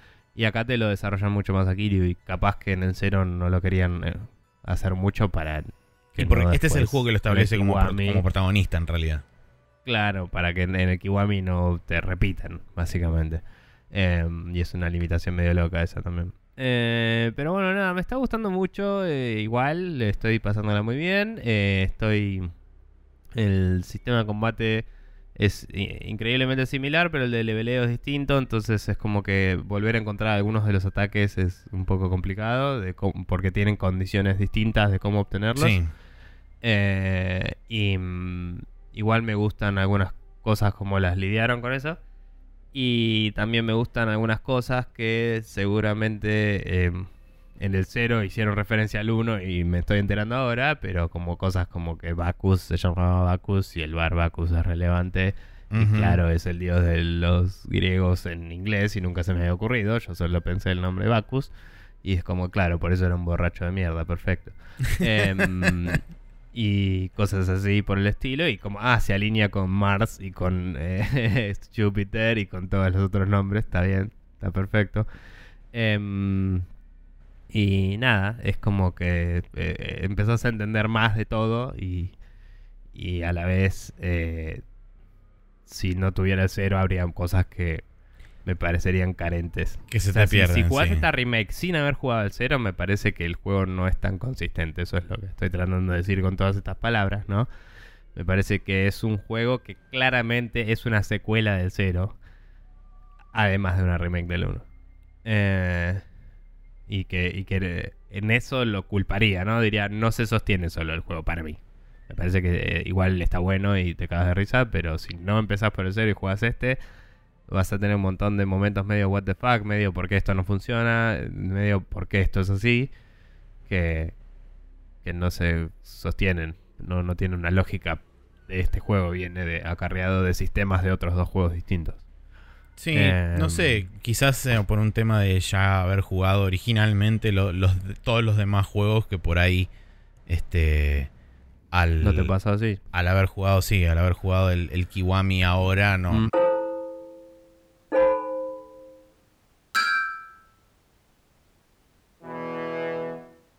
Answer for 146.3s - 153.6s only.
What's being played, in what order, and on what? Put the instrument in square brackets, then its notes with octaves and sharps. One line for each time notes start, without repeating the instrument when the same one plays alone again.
[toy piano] E4 A4 C5 A5 A#5 D#6
D#4 A4 C5 G#5 B5
[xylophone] E6 F6 G6 G#6 D7
[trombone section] E2 B2 E3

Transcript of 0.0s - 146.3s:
Y acá te lo desarrollan mucho más a Kiryu y capaz que en el cero no lo querían eh, hacer mucho para... Que porque este es el juego que lo establece como, como, protagonista en realidad. Claro, para que en el Kiwami no te repitan, básicamente. Em, y es una limitación medio loca esa también. Eh, pero bueno, nada, me está gustando mucho. Eh, igual, estoy pasándola muy bien. Eh, estoy. El sistema de combate es increíblemente similar, pero el de leveleo es distinto. Entonces es como que volver a encontrar algunos de los ataques es un poco complicado. De porque tienen condiciones distintas de cómo obtenerlos. y mm, igual me gustan algunas cosas como las lidiaron con eso. Y también me gustan algunas cosas que seguramente em, en el 0 hicieron referencia al 1 y me estoy enterando ahora, pero como cosas como que Bacchus se llamaba Bacchus y el bar Bacchus es relevante Y claro, es el dios de los griegos en inglés y nunca se me había ocurrido. Yo solo pensé el nombre Bacchus. Y es como, claro, por eso era un borracho de mierda, perfecto. Em, y cosas así por el estilo. Y como, ah, se alinea con Mars y con eh, Júpiter y con todos los otros nombres. Está bien, está perfecto. Em, y nada, es como que eh, eh, empezás a entender más de todo y, y a la vez, si no tuviera cero, habría cosas que me parecerían carentes. Que se te pierden. Si, jugás esta remake sin haber jugado el cero, me parece que el juego no es tan consistente. Eso es lo que estoy tratando de decir con todas estas palabras, ¿no? Me parece que es un juego que claramente es una secuela del cero. Además de una remake del 1. Eh, y, que, y que en eso lo culparía, ¿no? Diría, no se sostiene solo el juego para mí. Me parece que eh, igual está bueno y te cagas de risa, pero si no empezás por el cero y jugás este, vas a tener un montón de momentos medio what the fuck, medio porque esto no funciona, medio porque esto es así, que, que no se sostienen, no, no tiene una lógica este juego, viene de, acarreado de sistemas de otros dos juegos distintos. Sí, no sé, em, quizás por un tema de ya haber jugado originalmente los, todos los demás juegos que por ahí este al, ¿No te pasa así? Al haber jugado, sí, al haber jugado el, Kiwami ahora, no, mm.